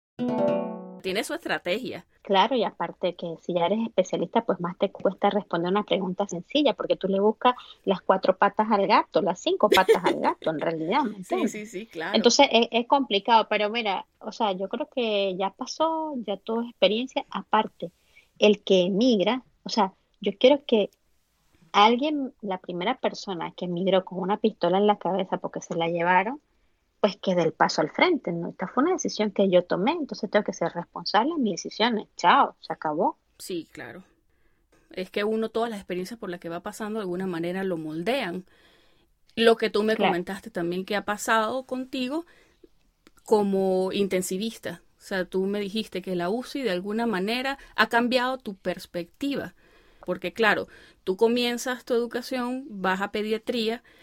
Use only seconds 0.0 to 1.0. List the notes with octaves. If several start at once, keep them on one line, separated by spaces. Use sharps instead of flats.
B3
A3
G3
F#3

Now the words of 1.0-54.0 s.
tiene su estrategia. Claro, y aparte que si ya eres especialista, pues más te cuesta responder una pregunta sencilla, porque tú le buscas las cuatro patas al gato, las cinco patas al gato, en realidad. sí, sí, sí, claro. Entonces es, complicado, pero mira, o sea, yo creo que ya pasó, ya tuvo experiencia. Aparte, el que emigra, o sea, yo quiero que alguien, la primera persona que emigró con una pistola en la cabeza porque se la llevaron, pues que del paso al frente, ¿no? Esta fue una decisión que yo tomé, entonces tengo que ser responsable de mis decisiones. Chao, se acabó. Sí, claro. Es que uno todas las experiencias por las que va pasando de alguna manera lo moldean. Lo que tú me comentaste también que ha pasado contigo como intensivista. O sea, tú me dijiste que la UCI de alguna manera ha cambiado tu perspectiva. Porque claro, tú comienzas tu educación, vas a pediatría,